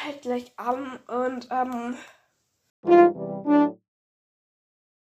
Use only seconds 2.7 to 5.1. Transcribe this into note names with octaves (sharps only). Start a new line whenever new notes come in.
G#2 E3 G3 F4
E2 C3 E3 G3
A2 F#3 D4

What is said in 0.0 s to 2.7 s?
halt gleich an und, ähm,